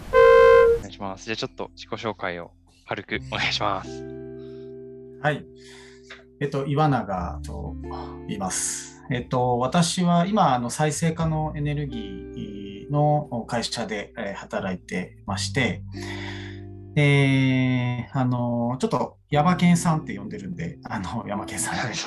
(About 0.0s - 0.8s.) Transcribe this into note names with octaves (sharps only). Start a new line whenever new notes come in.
A#4 C5